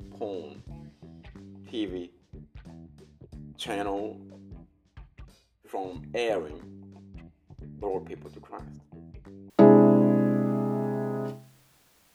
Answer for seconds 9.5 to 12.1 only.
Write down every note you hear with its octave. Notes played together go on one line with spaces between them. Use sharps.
C3 G#3 D4 E4 G#4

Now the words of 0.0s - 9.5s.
porn TV channel from airing brought people to Christ?